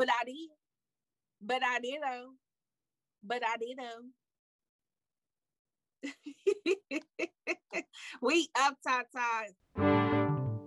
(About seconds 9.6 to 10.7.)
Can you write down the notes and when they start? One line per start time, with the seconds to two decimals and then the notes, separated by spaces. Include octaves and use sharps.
9.77 G2 D3 G3 D4
9.94 A2
10.12 A2
10.28 D3
10.37 C3
10.46 A2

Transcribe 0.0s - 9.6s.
but I did. But I did though. But I did though. we up, Tata.